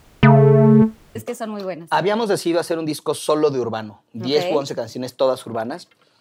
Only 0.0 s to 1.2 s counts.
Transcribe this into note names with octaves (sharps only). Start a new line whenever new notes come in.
C#3 A3